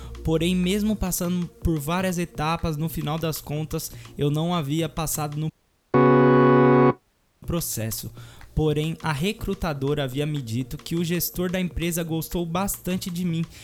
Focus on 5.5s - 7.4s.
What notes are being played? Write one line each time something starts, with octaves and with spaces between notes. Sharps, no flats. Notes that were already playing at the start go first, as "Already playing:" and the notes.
C#3 B3 F#4